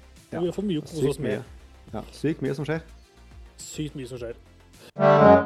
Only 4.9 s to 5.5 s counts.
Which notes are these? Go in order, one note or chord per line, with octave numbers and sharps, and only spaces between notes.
D3 G3 A3
F#2 F#3 G#3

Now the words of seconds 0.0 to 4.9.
Ja, Vi får mye å kose oss med. Ja, sykt mye som skjer. Sykt mye som skjer.